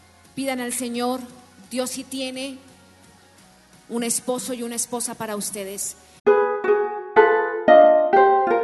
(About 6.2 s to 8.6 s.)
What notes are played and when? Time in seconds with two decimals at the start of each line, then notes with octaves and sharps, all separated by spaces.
6.26 G#4 B4
6.64 F#4 G#4
7.16 F4 G#4 A4 B4
7.68 D4 F4 D#5
8.13 G4 C5
8.47 F4 A#4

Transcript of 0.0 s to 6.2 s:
pidan al Señor, Dios sí tiene un esposo y una esposa para ustedes.